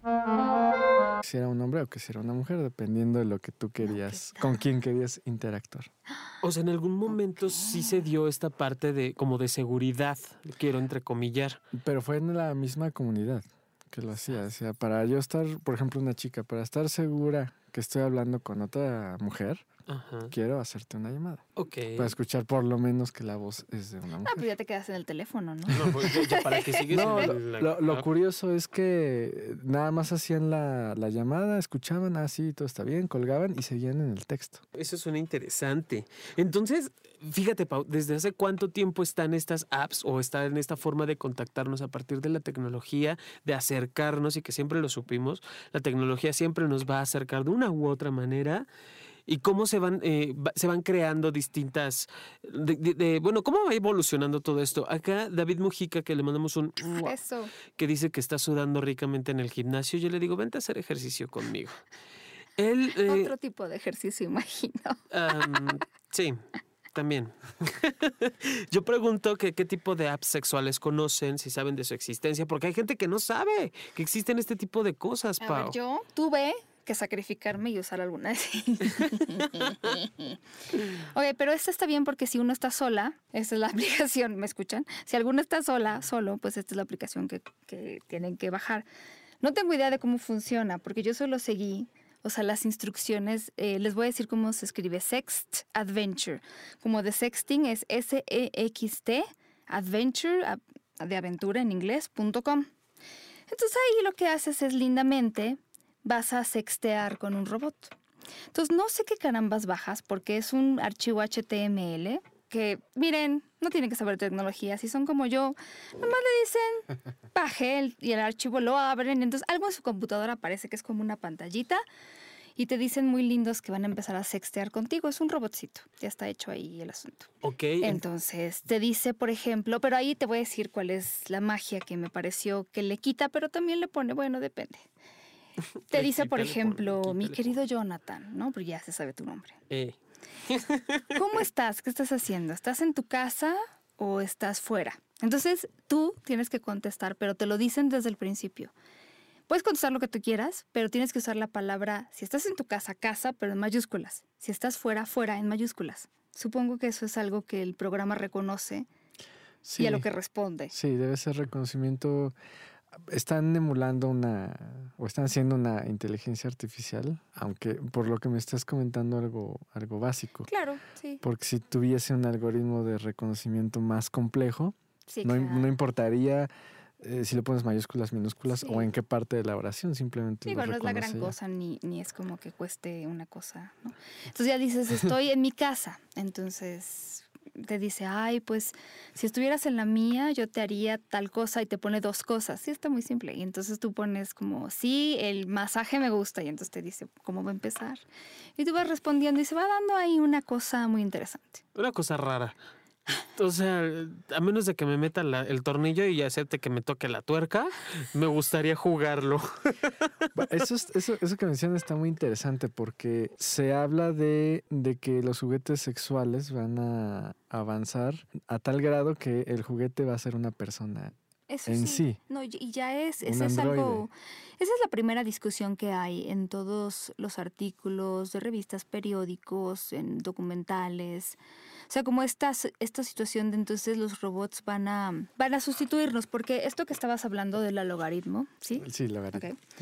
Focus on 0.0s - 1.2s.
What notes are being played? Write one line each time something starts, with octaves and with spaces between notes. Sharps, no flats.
A#3
A3
C4
A#3
C5
G#3